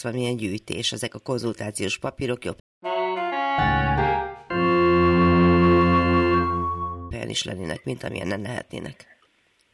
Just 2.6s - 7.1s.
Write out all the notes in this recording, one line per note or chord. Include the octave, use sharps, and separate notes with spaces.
F#3 E5
F4 F5
C#4
C#2 A2 D#3 F#5 G5 A6
A#3 G4 G#5
F2 F4 C5 C#6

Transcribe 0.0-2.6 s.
valamilyen gyűjtés, ezek a konzultációs papírok jobb